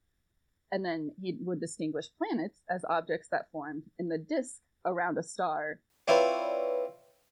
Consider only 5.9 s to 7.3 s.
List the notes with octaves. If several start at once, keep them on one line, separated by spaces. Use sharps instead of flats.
C4 E4 F4 B4 C#5 D5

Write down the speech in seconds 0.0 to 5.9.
And then he would distinguish planets as objects that formed in the disk around a star